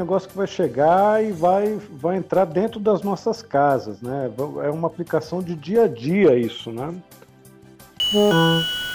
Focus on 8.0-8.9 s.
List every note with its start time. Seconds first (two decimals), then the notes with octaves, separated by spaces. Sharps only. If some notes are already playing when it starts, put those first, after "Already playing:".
Already playing: F#7
8.12 G#3
8.31 E3 F#6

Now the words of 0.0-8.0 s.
negócio que vai chegar e vai, vai entrar dentro das nossas casas, né? É uma aplicação de dia a dia isso, né?